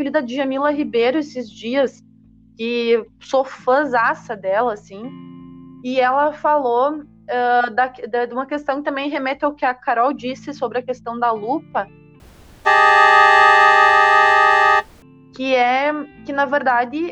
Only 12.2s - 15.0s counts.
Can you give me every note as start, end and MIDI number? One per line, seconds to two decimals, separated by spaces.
12.66 14.79 67
12.66 14.79 68
12.66 14.79 75
12.66 14.79 81